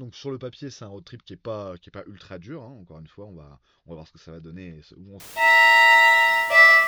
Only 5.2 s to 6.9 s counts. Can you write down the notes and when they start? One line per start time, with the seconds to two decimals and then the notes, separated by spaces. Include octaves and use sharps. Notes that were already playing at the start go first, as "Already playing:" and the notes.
5.38 E5 A#5
6.49 D5 E5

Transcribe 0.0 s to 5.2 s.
Donc sur le papier, c'est un road trip qui est pas, est pas ultra dur. Hein. encore une fois, on va, on va voir ce que ça va donner, où en